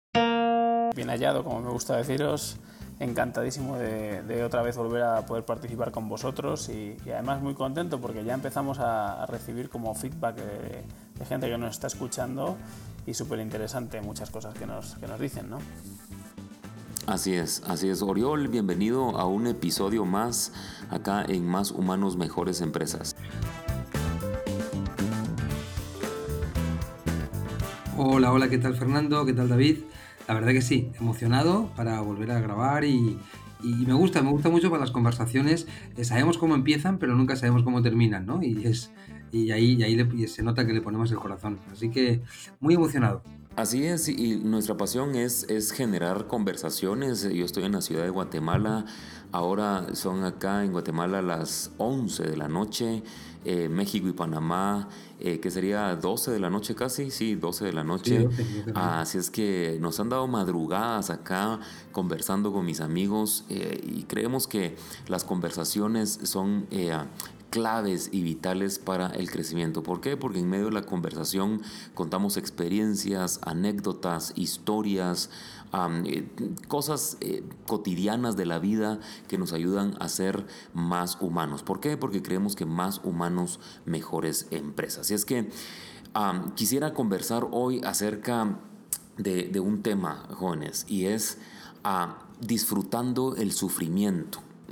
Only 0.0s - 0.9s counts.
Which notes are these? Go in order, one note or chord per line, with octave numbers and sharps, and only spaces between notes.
A#3